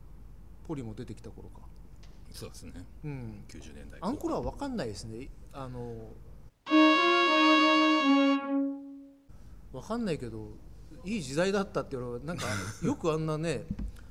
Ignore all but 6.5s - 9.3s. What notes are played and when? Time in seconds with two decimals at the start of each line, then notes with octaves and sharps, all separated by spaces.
6.70 D#4 C#5
6.99 F4
7.30 D#4
7.60 D#4
8.05 C#4